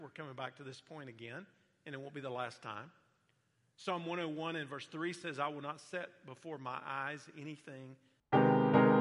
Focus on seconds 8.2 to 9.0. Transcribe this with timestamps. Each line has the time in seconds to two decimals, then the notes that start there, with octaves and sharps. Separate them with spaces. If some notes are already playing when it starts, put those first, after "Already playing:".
8.32 C3 D#3 G#3 B3 G4
8.73 C3 D#3 G#3 B3 A#4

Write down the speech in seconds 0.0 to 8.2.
We're coming back to this point again, and it won't be the last time. Psalm 101 and verse 3 says, I will not set before my eyes anything